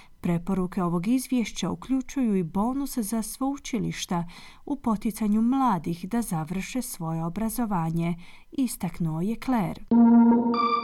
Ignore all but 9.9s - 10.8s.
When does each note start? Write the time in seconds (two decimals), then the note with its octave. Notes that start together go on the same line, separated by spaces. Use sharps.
9.91 A#3
10.54 D6